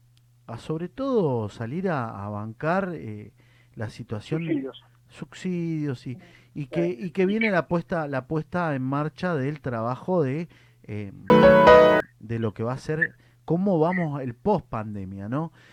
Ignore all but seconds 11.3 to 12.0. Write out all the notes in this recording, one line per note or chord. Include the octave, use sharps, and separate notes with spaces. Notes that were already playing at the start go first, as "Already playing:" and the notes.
Already playing: D#3 F#3 A3 B4
C#5
B4 D#5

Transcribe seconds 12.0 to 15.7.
de lo que va a ser cómo vamos el post pandemia no